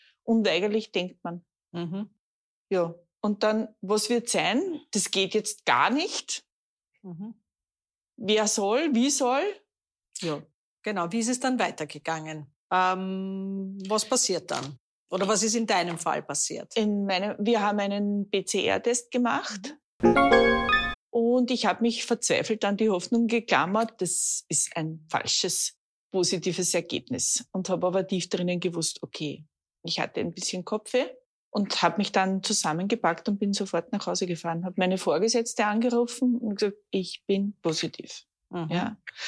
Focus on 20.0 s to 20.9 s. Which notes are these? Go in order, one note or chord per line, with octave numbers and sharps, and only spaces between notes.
A#2 F3 G#4
C#4 F5 C#6
A#3 G4 C5 G#6 C#7
D#6 A6